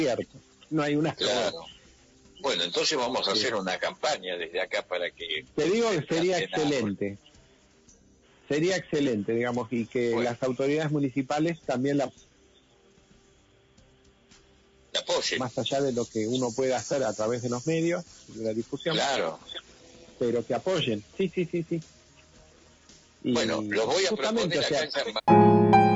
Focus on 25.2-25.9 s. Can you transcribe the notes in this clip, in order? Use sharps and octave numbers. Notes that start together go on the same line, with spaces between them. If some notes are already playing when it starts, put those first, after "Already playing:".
A2 F3 G#3 G#5
G5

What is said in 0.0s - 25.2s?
desierto. No hay una Claro. Bueno, entonces vamos a hacer una campaña desde acá para que... Te digo que sería excelente. Sería excelente, digamos, y que las autoridades municipales también la apoyen. más allá de lo que uno puede hacer a través de los medios, de la difusión. Claro. Pero que apoyen. Sí, sí, sí, sí. Y Bueno, los voy a proponer o sea, acá en San